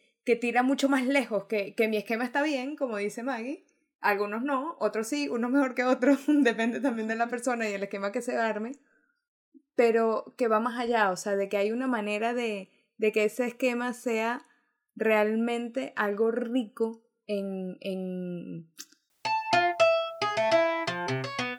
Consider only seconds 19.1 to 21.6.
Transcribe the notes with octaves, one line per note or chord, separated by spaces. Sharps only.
A5
F4
E5
G#4
A3
E4
F3
C3
C#5
B3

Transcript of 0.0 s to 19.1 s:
que tira mucho más lejos, que, que mi esquema está bien, como dice Maggie, algunos no, otros sí, unos mejor que otros, depende también de la persona y el esquema que se arme, pero que va más allá, o sea, de que hay una manera de, de que ese esquema sea realmente algo rico en, en,